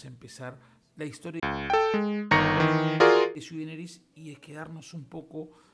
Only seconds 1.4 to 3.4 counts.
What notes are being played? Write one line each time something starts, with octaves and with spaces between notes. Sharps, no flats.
C#2
A4 G5
G#3
G1 D#3 A#5 C#6 A#6 C#7
D#3 E3
F4 F#4 G#4 A#4 D5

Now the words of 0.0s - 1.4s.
a empezar la historia